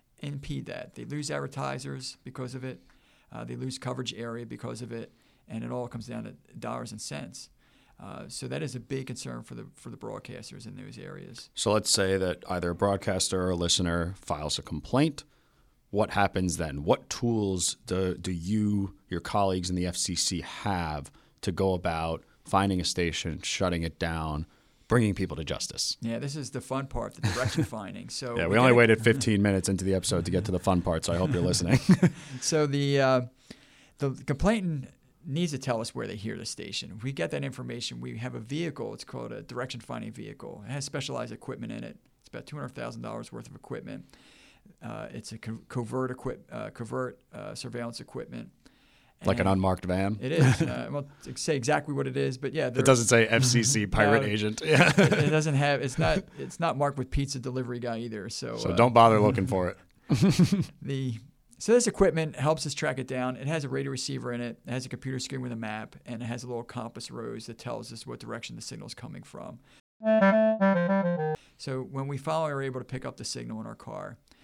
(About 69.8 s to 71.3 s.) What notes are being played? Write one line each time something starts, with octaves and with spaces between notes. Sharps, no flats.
A3
G3
A3
G3
F3
G3
F3
D#3